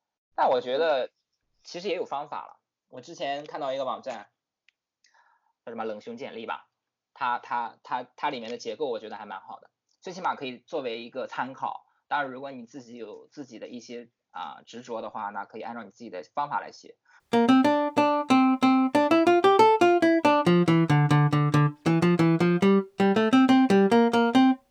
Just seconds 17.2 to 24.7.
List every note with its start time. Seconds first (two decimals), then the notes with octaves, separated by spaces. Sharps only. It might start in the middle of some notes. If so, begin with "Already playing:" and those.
17.33 A#3
17.49 C4
17.64 D4
17.98 D4
18.30 C4
18.63 C4
18.95 D4
19.11 E4
19.27 F4
19.44 G4
19.59 A4
19.81 F4
20.02 E4
20.25 D4
20.46 F3
20.68 E3
20.90 D3
21.11 D3
21.33 D3
21.54 D3
21.86 E3
22.02 F3
22.19 E3
22.40 F3
22.62 G3
23.00 G3
23.16 A3
23.33 C4
23.49 C4
23.70 G3
23.92 A#3
24.13 A#3
24.35 C4